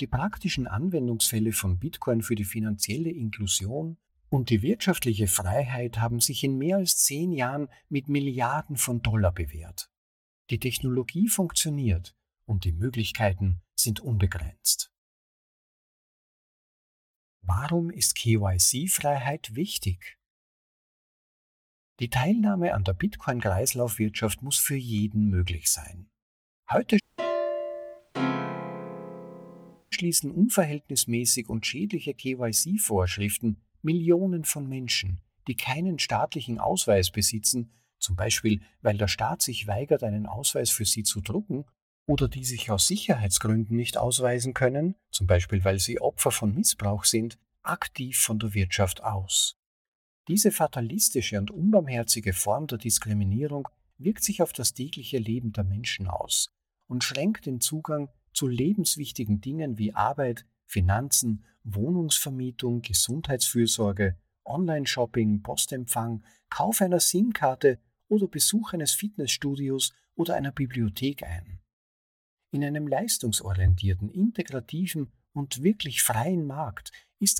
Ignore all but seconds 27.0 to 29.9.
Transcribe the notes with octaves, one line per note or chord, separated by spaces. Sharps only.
F4 D5 E5
C#3 F3 G#3 A3 B3 C4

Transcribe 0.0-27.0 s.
die praktischen Anwendungsfälle von Bitcoin für die finanzielle Inklusion und die wirtschaftliche Freiheit haben sich in mehr als zehn Jahren mit Milliarden von Dollar bewährt. Die Technologie funktioniert und die Möglichkeiten sind unbegrenzt. Warum ist KYC-Freiheit wichtig? Die Teilnahme an der Bitcoin-Kreislaufwirtschaft muss für jeden möglich sein. Heute